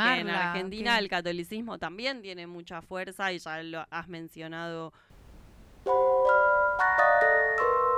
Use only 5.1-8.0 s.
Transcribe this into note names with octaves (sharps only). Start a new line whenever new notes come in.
G4 C5 F#5 B5
D5 B5 F6
F#5 A#5 C#6 F#6 A6 A#6
D5 D#5 F5 D#6 A6
A4 A#6
A#4 B4 C6 C#6 E6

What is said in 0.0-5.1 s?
en Argentina el catolicismo también tiene mucha fuerza y ya lo has mencionado